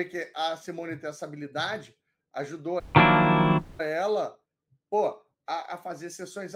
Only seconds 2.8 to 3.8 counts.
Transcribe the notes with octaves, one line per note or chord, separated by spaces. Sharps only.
D#3 F3 F#3 A#3 D4 E4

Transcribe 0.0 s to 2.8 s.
que a Simone tem essa habilidade, ajudou